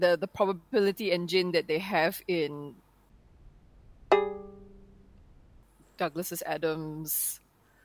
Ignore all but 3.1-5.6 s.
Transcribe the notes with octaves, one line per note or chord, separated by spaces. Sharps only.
G3 G#4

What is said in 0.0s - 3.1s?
the the probability engine that they have in